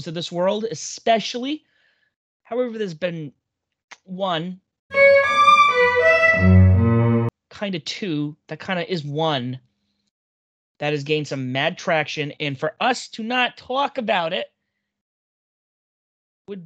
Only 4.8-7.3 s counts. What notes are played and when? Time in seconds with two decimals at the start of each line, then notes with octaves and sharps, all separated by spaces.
4.91 C#5
5.26 D6
5.70 B4
6.02 E5
6.37 F#2
6.76 A#2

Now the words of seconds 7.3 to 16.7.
kind of two, that kind of is one that has gained some mad traction. And for us to not talk about it would